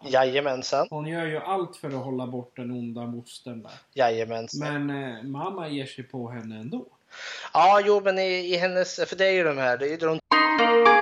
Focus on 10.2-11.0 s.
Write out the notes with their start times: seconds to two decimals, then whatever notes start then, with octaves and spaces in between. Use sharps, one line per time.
10.32 D#4 C6
10.58 A#3
10.85 G#4 D6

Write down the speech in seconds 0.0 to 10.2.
Jajamensan. Hon gör ju allt för att hålla bort den onda mostern där. Jajamensan. Men eh, mamma ger sig på henne ändå. Ja, jo, men i, i hennes, för det är ju de här, det är de